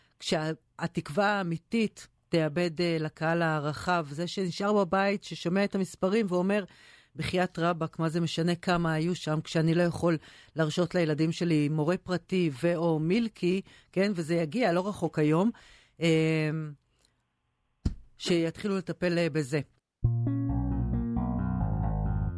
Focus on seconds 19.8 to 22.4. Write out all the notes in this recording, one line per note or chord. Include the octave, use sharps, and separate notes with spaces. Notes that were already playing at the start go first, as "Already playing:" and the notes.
A#2
C#4
B1
A#2
A#3
B1
F#2
G#1
G#1
F2